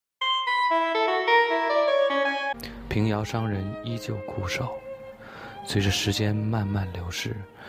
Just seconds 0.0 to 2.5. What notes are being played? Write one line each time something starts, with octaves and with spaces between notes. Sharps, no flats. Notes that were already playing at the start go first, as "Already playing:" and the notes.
C6
B5
E4
A4
F#4
A#4
E4
D5
C#5
C#4
G#5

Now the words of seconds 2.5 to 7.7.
平遥商人依旧苦守，随着时间慢慢流逝，